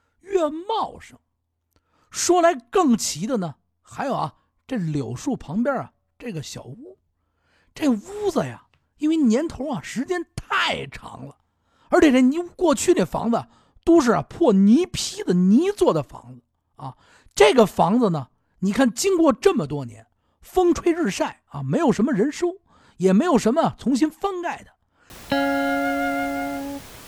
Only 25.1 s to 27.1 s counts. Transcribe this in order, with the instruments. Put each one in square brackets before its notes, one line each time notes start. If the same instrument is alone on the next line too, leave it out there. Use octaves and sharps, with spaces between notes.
[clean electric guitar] C#4 [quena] F5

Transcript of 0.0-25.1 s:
越茂盛。说来更奇的呢，还有啊，这柳树旁边啊这个小屋，这屋子呀，因为年头啊时间太长了，而且这泥过去那房子都是啊破泥坯的泥做的房子啊。这个房子呢，你看经过这么多年风吹日晒啊，没有什么人收，也没有什么重新翻盖的，